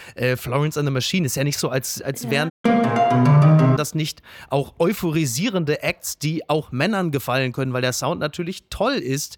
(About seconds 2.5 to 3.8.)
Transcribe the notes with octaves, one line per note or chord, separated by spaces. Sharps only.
A#3
A#2
F5
B2
D3
D#3
C3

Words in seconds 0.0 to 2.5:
äh, Florence and the Machine. Ist ja nicht so, als, als wären ja.